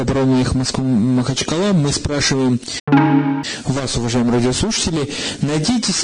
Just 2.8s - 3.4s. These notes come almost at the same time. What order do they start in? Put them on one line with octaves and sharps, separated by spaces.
D3 C#4 D#4